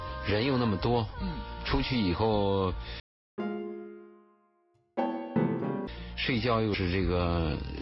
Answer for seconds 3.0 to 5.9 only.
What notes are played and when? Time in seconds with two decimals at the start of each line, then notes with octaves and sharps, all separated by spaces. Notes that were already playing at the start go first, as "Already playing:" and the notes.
3.38 G#3 F4 F5
4.97 B3 E4 C#5 G5 A5
5.36 C3 E3 F3 A3 B3
5.62 C#3 G3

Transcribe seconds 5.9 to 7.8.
睡觉又是这个